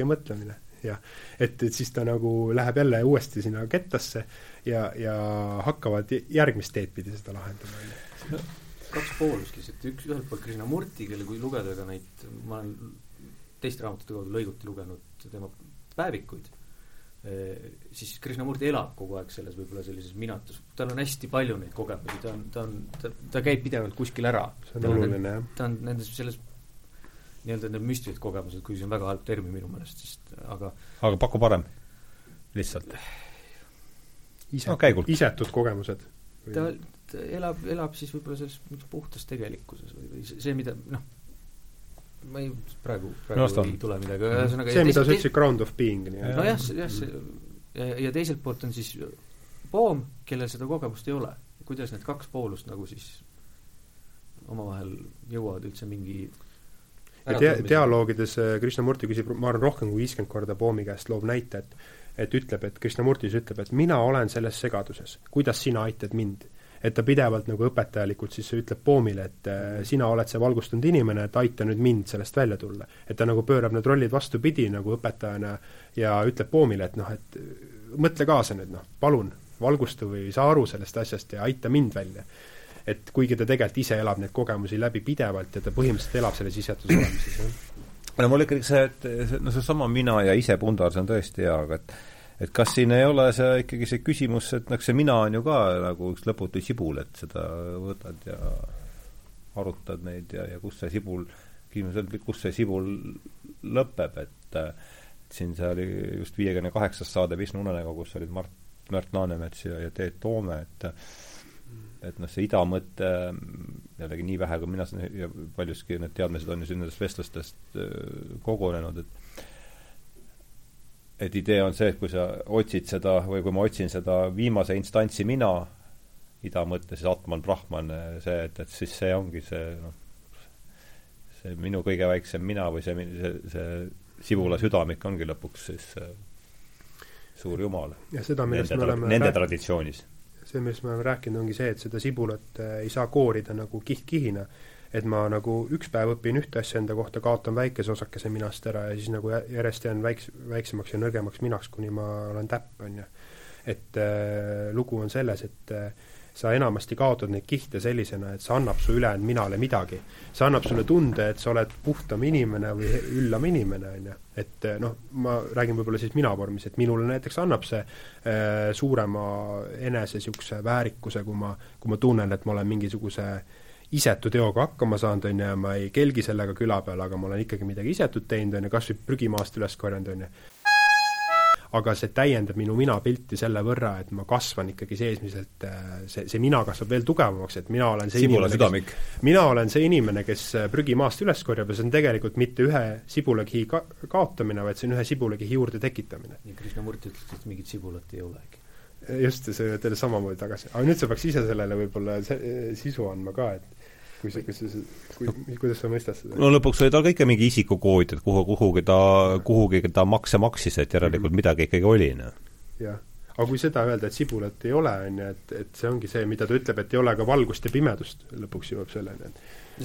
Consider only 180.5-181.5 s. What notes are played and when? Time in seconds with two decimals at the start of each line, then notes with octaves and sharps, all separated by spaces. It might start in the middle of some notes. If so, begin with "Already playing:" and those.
180.66 G#5
180.88 G#5
181.30 E5